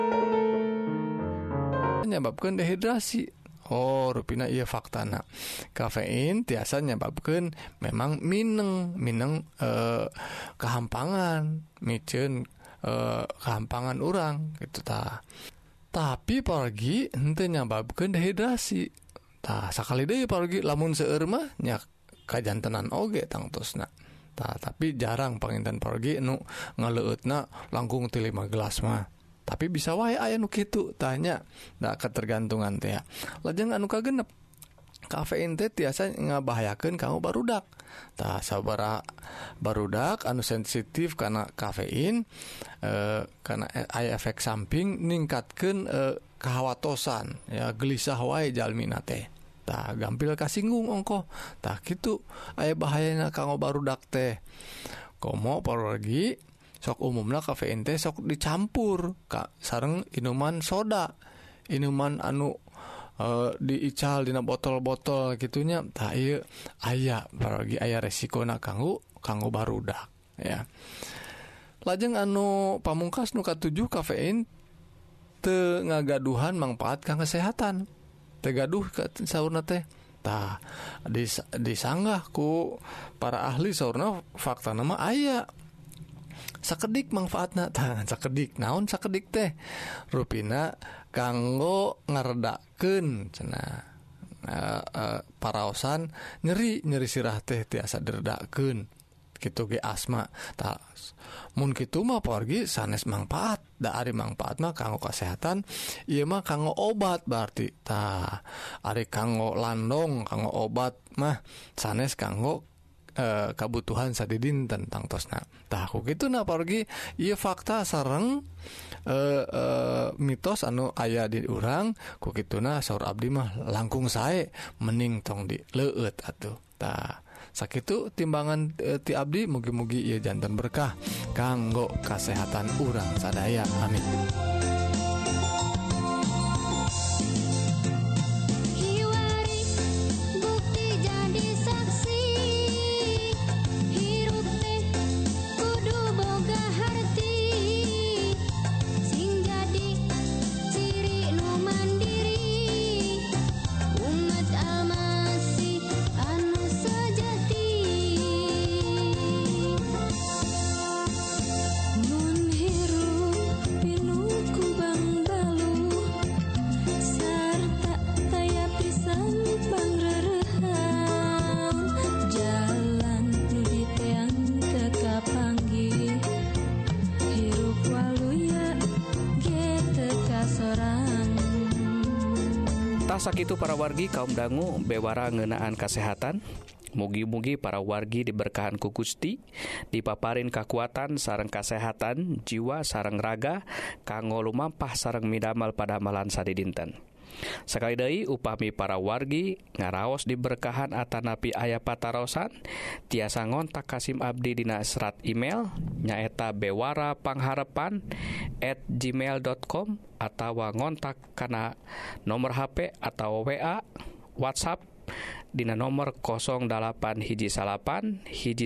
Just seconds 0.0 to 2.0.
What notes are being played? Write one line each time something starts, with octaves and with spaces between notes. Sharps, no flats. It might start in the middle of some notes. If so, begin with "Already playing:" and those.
Already playing: A3 A#4
A#4
A3
A4
A3
D#3
F2
C#3
C5
F#3 A#4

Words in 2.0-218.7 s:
nyebabkan dehidrasi. Oh ruina ia faktana. Kafein tiasa nyebabkan memang Mineng Mineng eh, kehampangan micin eh, kehampangan orang gitu ta. Tapi pergi ente nyebabkan dehidratitah sekali deh pergi lamun seermahnya kajjantenan oge tangtosna Ta, tapi jarang panginten pergi nu ngeleutna langkung ti 5 gelas mah. tapi bisa wae aya nu kitu tanya. Nah ketergantungan teh lajeng anu kagenep kafein teh tiasa ngabahayakeun kamu barudak tah sabara barudak anu sensitif karena kafein eh, e, karena aya efek samping ningkatkeun eh, e, kehawatosan ya gelisah wae jalmina teh. Tak gampil kasinggung ongko tak gitu aya bahayanya kanggo barudak teh. Komo lagi sok umumnya kafein teh sok dicampur kak. Sareng inuman soda. Inuman anu eh, diical dina botol-botol gitunya. Tak iya aya. Lagi aya resiko nak kanggo kanggo barudak ya. Lajeng anu pamungkas nu katujuh kafein te ngagaduhan manfaat kang kesehatan. Tegaduh ka saurna teh. Tah dis, disanggah ku para ahli saurna fakta nama aya sakedik manfaatna tangan sakedik. Naon sakedik teh? Ruina kanggo ngaredaken cena Uh, uh, eh, eh, paraosan nyeri nyeri sirah teh tiasa derdakken gitu ge asma. Tak mungkin gitu mah pergi sanes manfaat. Da ari manfaat mah kanggo kesehatan ieu mah kanggo obat berarti. Ta ari kanggo landong kanggo obat mah sanes kanggo Eh, e, kabutuhan sadidin tentang tosna. Tahu gitu nah pergi ia fakta sareng e, e, mitos anu ayah di urang. Ku gitu nah saur abdi mah langkung saya mening tong di leueut atuh. Tah sakitu timbangan e, ti abdi mugi-mugi ia jantan berkah kanggo kesehatan urang sadaya. Amin. sakit para wargi kaum dangu bewara ngenaan kesehatan. Mugi-mugi para wargi diberkahan ku Gusti dipaparin kekuatan sarang kesehatan jiwa sarang raga kanggo lumampah sarang midamel pada malan sadi dinten Sekali Dei upami para wargi ngaraos diberkahan Atanapi ayah patarosan tiasa ngontak Kasim Abdi dina serat email nyaeta Bewara Pangharapan at gmail.com atau ngontak karena nomor HP atau WA WhatsApp Dina nomor 08 hiji salapan hiji